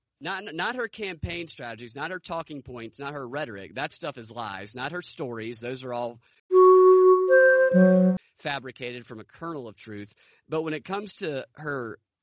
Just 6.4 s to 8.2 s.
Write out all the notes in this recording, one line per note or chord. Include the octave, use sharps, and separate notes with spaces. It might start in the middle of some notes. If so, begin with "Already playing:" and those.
F#4
C5
F#3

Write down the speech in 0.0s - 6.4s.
Not not her campaign strategies, not her talking points, not her rhetoric. That stuff is lies. Not her stories. Those are all